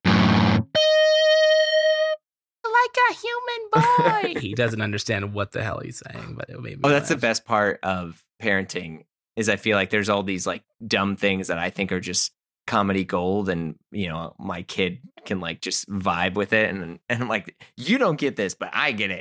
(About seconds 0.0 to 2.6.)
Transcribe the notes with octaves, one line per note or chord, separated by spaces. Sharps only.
F#2 A2
D#5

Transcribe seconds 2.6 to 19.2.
like a human boy. he doesn't understand what the hell he's saying, but it made me. Oh, that's the best part of parenting is I feel like there's all these like dumb things that I think are just comedy gold and you know my kid can like just vibe with it and and I'm like you don't get this but I get it